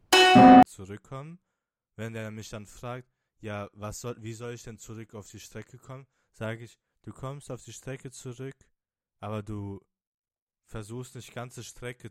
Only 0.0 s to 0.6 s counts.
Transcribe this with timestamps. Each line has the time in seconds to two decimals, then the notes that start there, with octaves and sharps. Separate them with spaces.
0.13 F#4
0.35 B2 G3 C4